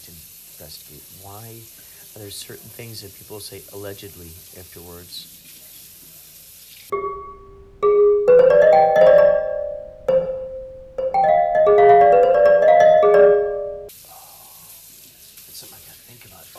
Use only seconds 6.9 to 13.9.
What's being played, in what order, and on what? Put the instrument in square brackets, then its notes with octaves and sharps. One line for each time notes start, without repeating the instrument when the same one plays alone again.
[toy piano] G4
G#4
B4
C5
D5
D#5
G5
D#5
C5
D5
D5
C5
C5
G5
D#5
F5
D#5
G#4
F5
F5
D5
B4
C5
D5
D5
D#5
F5
D#5
G#4
D5